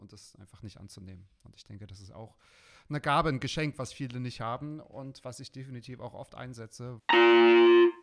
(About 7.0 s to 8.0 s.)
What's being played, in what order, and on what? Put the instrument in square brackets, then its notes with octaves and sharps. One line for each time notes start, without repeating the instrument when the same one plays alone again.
[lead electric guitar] F4 A#5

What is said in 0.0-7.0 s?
und es einfach nicht anzunehmen. Und ich denke, das ist auch eine Gabe, ein Geschenk, was viele nicht haben und was ich definitiv auch oft einsetze,